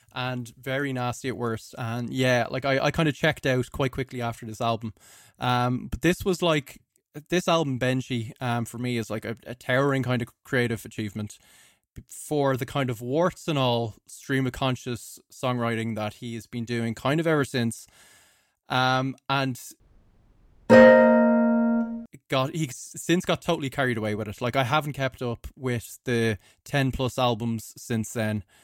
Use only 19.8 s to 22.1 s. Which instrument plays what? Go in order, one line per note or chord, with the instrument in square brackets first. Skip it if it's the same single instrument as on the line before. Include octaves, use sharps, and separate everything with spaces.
[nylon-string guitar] A#3 C5 D#5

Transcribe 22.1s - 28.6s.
got he's since got totally carried away with it. Like I haven't kept up with the ten plus albums since then,